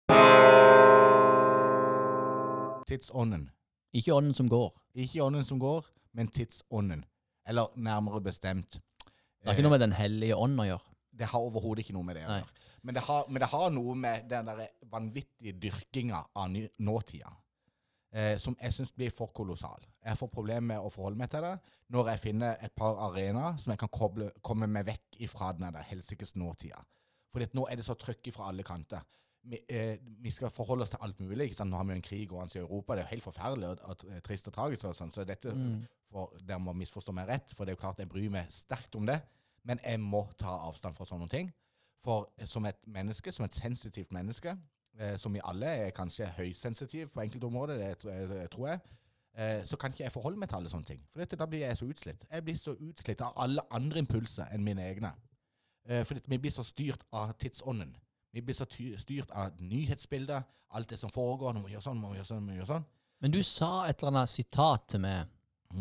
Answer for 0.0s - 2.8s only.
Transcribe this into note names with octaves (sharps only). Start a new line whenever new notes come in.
A2 C3 G#3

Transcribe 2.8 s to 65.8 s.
tidsånden. Ikke ånden som går. Ikke ånden som går, men tidsånden. Eller nærmere bestemt. Det har ikke noe med Den hellige ånd å gjøre. Det har overhodet ikke noe med det å gjøre. Men det har, men det har noe med den der vanvittige dyrkinga av nåtida. Eh, som jeg syns blir for kolossal. Jeg får problemer med å forholde meg til det når jeg finner et par arenaer som jeg kan koble, komme meg vekk ifra den der helsikes nåtida. For nå er det så trøkk fra alle kanter. Vi, eh, vi skal forholde oss til alt mulig. Ikke sant? Nå har vi jo en krig gående i Europa. Det er jo helt forferdelig og, og, og trist og tragisk. Og sånn, så dette for, Dere må misforstå meg rett, for det er jo klart jeg bryr meg sterkt om det. Men jeg må ta avstand fra sånne ting. For eh, som et menneske, som et sensitivt menneske, som vi alle er kanskje høysensitive på enkelte områder, det, eh, tror jeg, eh, så kan ikke jeg forholde meg til alle sånne ting. For dette, da blir jeg så utslitt. Jeg blir så utslitt av alle andre impulser enn mine egne. For vi blir så styrt av tidsånden. Vi blir så ty styrt av nyhetsbilder, alt det som foregår. Nå må vi gjøre sånn, må vi gjøre sånn, må vi gjøre sånn. Men du sa et eller annet sitat til meg.